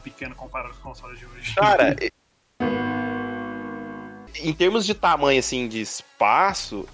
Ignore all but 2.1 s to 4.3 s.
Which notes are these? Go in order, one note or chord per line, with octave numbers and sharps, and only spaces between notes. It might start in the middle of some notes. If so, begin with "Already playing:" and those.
G#1 B3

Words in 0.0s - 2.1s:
pequeno comparado com os consoles de hoje. Cara,